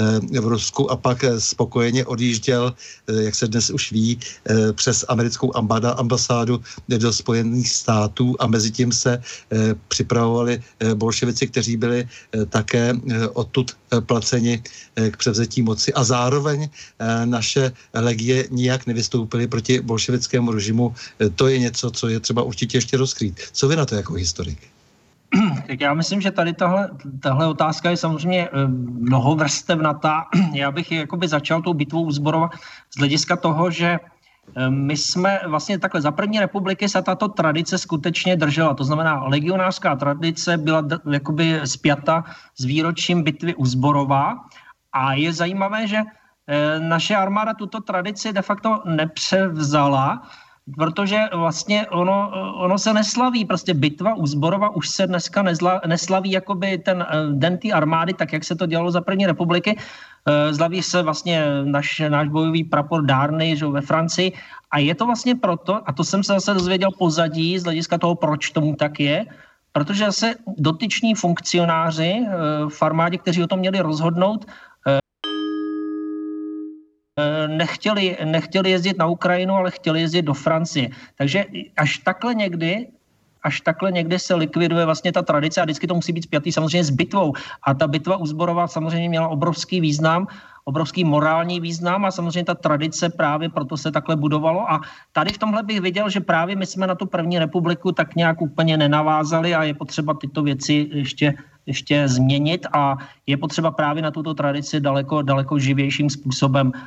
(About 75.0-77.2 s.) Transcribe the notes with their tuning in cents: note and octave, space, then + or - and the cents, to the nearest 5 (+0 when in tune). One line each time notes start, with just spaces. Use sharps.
D#4 +0 G#4 +0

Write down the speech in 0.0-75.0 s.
v Rusku a pak spokojeně odjížděl, jak se dnes už ví, přes americkou ambasádu do Spojených států a mezi tím se připravovali bolševici, kteří byli také odtud placeni k převzetí moci. A zároveň naše legie nijak nevystoupily proti bolševickému režimu. E, to je něco, co je třeba určitě ještě rozkrýt. Co vy na to jako historik? Tak já myslím, že tady tahle, tahle otázka je samozřejmě e, mnohovrstevnatá. Já bych jakoby začal tou bitvou Zborova z hlediska toho, že e, my jsme vlastně takhle, za první republiky se tato tradice skutečně držela. To znamená, legionářská tradice byla jakoby spjata s výročím bitvy u Zborova a je zajímavé, že naše armáda tuto tradici de facto nepřevzala, protože vlastně ono, ono se neslaví, prostě bitva u Zborova už se dneska nezla, neslaví jakoby ten eh, den té armády, tak jak se to dělalo za první republiky, eh, Zlaví se vlastně naš, náš bojový prapor Dárny že, ve Francii. A je to vlastně proto, a to jsem se zase dozvěděl pozadí z hlediska toho, proč tomu tak je, protože zase dotyční funkcionáři v armádě, kteří o tom měli rozhodnout, Eh,